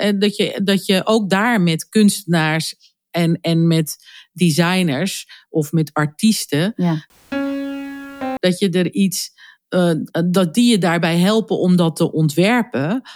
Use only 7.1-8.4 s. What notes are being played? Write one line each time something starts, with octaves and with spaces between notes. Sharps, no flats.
C#4
C4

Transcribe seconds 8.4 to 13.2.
dat je er iets. eh, dat die je daarbij helpen om dat te ontwerpen.